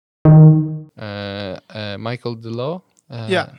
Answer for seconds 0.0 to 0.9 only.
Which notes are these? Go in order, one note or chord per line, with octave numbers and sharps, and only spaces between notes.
D#3